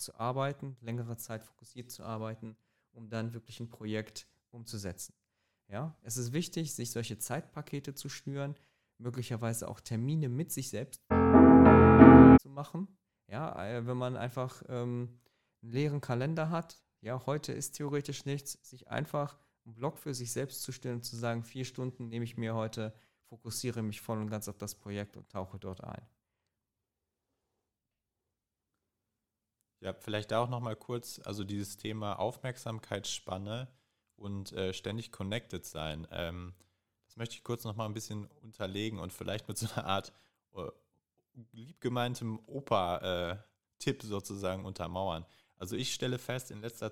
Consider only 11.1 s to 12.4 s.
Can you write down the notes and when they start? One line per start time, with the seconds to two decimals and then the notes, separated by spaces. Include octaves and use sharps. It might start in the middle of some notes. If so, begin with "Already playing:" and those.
Already playing: F1
11.33 E2 C3 E3
11.65 F1
11.98 E2 C3 E3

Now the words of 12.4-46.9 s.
zu machen. Ja, äh, wenn man einfach ähm, einen leeren Kalender hat, ja, heute ist theoretisch nichts, sich einfach einen Block für sich selbst zu stellen und zu sagen, vier Stunden nehme ich mir heute, fokussiere mich voll und ganz auf das Projekt und tauche dort ein. Ja, vielleicht auch noch mal kurz, also dieses Thema Aufmerksamkeitsspanne und äh, ständig connected sein. Ähm, das möchte ich kurz noch mal ein bisschen unterlegen und vielleicht mit so einer Art uh, liebgemeintem Opa-Tipp äh, sozusagen untermauern. Also ich stelle fest in letzter